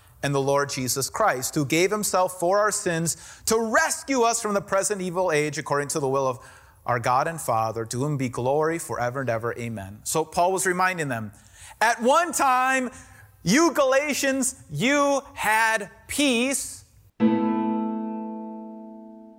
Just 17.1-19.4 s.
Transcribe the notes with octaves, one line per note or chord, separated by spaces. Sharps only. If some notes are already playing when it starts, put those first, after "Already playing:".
A3 B3 E4 B4